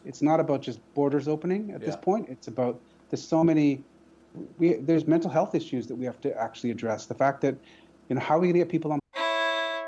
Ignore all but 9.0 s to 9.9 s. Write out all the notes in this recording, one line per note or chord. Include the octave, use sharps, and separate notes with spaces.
E4 C#5